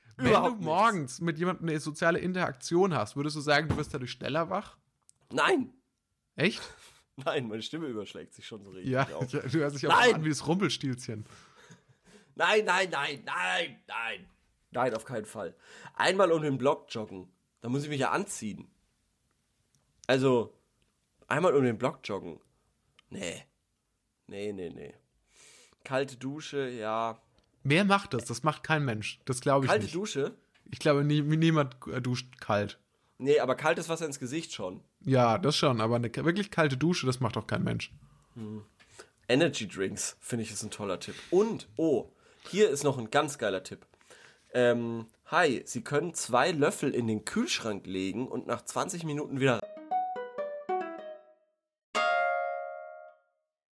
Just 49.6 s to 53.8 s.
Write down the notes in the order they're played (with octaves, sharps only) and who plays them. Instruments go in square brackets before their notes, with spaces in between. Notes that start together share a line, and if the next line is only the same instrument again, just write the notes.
[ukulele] D#5
D#4
F#5
B4
D5
F#4
E4
D#5
[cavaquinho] C#5 D#5 F5